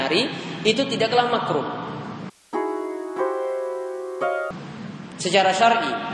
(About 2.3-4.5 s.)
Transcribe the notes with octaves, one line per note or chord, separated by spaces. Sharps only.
D#4 E4 F#4 G#4
E4 F#4 G4 C5
C#5 D#5 F5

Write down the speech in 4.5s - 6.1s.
secara syar'i